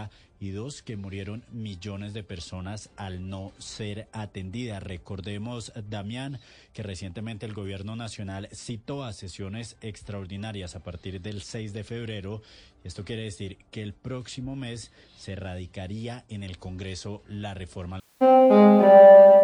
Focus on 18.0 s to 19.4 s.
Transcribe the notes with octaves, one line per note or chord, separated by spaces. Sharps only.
C4
G#3
G3